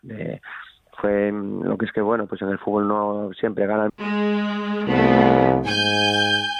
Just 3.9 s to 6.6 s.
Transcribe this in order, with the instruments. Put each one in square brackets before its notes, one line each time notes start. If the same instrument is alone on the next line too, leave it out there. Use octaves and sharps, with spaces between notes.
[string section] G#3
[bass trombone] C2 [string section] F3 A3 B3
[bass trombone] G#2 [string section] G#5 G6